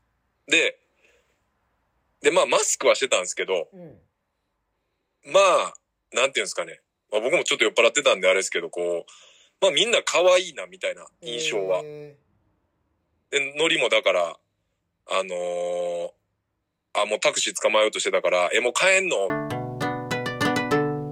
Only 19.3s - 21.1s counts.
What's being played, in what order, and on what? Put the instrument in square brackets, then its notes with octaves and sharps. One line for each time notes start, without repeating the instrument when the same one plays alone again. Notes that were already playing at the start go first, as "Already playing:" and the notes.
Already playing: [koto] D3 A3 D4
B2
B3 D4
B2 B4
D5
B3 D4 D5
B4
D3 A4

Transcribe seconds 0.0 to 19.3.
で、で、まあ、マスクはしてたんですけど、うん、まあ、なんていうんですかね。まあ、僕もちょっと酔っ払ってたんであれですけど、こう、まあみんな可愛いなみたいな印象は。えで、ノリもだから、あのーあ、もうタクシー捕まえようとしてたから、え、もう帰んの？